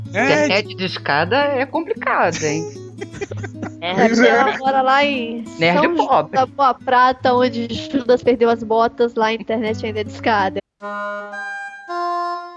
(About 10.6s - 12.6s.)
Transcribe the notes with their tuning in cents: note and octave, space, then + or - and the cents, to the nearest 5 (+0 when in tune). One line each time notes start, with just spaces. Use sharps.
G#3 -20
G5 +30
F4 +0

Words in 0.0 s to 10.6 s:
Internet de escada é complicado, hein? É, ela mora lá em Nerd São Pop. da Boa Prata, onde Judas perdeu as botas, lá a internet ainda é discada.